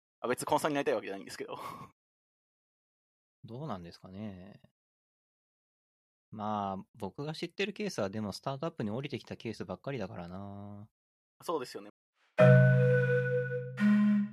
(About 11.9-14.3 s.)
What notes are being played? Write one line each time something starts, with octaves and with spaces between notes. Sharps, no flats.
C3 F#3 B4 D#5
G#3